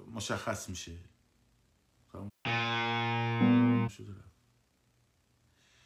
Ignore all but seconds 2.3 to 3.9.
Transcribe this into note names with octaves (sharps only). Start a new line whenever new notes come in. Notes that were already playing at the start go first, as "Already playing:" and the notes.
A#2
G3 B3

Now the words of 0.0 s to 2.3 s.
مشخص میشه. تمام